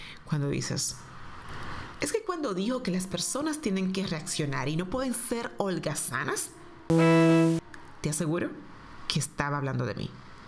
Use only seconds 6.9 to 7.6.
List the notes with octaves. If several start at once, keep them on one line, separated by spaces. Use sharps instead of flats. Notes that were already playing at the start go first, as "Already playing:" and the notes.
Already playing: E3
E4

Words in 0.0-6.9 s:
cuando dices, es que cuando dijo que las personas tienen que reaccionar y no pueden ser holgazanas,